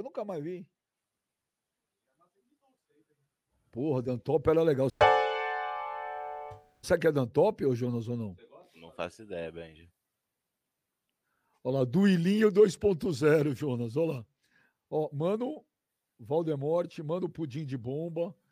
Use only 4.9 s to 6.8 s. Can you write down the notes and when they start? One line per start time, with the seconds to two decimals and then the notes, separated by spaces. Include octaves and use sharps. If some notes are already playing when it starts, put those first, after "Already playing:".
5.01 A4 C5 D5 F#5 G#5 A5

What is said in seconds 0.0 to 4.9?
Eu nunca mais vi. Porra, Dantop era legal.